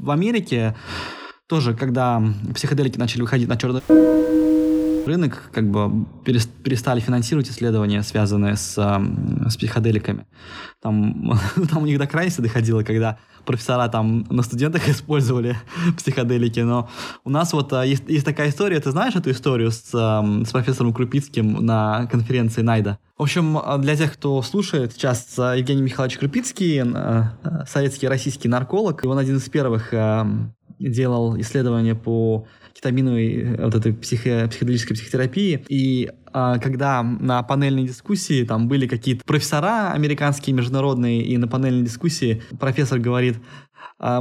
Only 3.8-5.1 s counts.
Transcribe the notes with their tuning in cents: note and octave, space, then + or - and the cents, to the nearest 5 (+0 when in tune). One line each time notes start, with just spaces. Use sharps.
D#4 +0 B4 +0